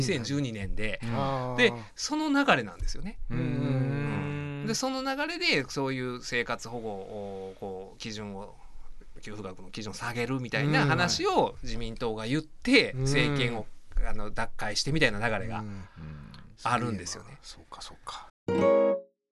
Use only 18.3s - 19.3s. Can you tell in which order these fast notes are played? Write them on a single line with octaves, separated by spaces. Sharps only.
A#4 C4 E4 G#3 C#5